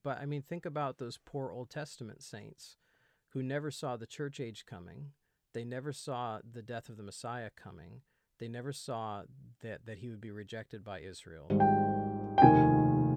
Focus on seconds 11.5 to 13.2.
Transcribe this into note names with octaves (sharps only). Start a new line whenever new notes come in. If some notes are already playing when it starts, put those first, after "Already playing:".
Already playing: G#1 G#2 G3
G5
G5
F1 D#2 D#3 G#5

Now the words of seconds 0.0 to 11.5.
But I mean, think about those poor Old Testament saints who never saw the church age coming. They never saw the death of the Messiah coming. They never saw that, that he would be rejected by Israel.